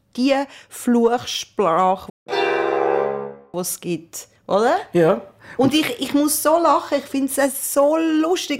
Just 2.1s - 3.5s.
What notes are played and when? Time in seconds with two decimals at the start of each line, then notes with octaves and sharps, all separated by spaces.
2.28 C#2 A#2 A#3 G4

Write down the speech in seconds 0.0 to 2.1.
die Fluchsprache,